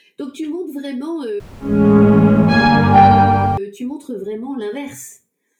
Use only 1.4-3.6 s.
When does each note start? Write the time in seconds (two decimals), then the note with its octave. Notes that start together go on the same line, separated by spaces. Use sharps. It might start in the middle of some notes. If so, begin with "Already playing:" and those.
1.63 A2 E3 G#3 C#4
2.49 G1 G2 D3 G3 A#3 G#5
2.92 G5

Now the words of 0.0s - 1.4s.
donc tu montres vraiment